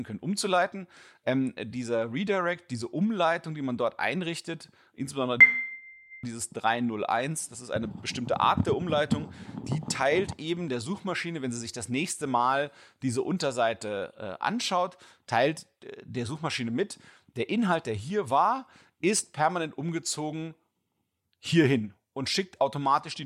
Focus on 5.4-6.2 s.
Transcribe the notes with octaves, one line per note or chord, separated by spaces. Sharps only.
C7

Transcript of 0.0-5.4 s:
können, umzuleiten. Ähm, dieser Redirect, diese Umleitung, die man dort einrichtet, insbesondere